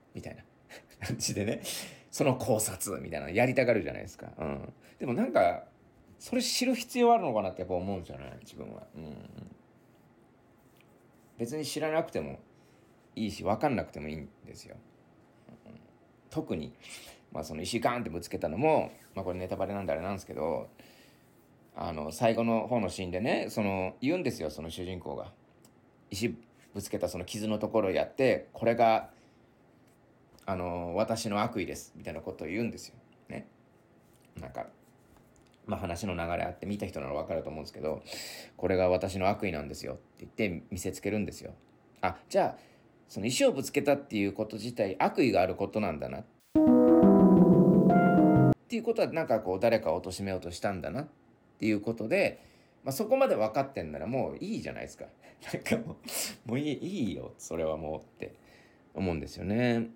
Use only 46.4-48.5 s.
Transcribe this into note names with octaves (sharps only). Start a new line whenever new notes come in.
D#4
B3
E4
G3
F#3
F3
D3
A3
F5
A4
D#4
C3